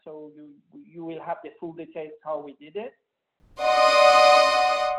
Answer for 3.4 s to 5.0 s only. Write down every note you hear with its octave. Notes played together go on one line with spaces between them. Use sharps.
D5 D#5 F#5 C6 D#6